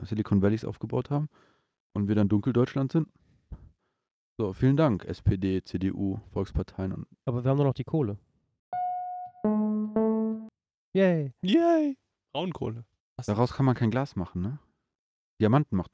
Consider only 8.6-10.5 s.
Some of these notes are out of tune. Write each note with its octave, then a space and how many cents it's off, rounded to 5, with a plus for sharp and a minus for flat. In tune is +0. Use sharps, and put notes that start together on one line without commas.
F#5 -35
G#3 +45
A3 +5